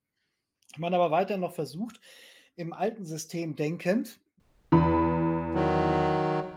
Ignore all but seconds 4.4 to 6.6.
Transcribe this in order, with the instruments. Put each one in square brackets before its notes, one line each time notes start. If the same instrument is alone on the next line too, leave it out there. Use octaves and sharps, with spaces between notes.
[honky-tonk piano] E2 B5
[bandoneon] D#3 F#3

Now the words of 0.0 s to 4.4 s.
Man aber weiter noch versucht, im alten System denkend,